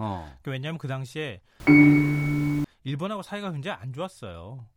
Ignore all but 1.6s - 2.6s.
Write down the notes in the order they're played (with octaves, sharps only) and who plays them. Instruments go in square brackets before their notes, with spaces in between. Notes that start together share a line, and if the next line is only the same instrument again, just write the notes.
[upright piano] D3 C#7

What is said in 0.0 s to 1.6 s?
어. 그러니까 왜냐하면 그 당시에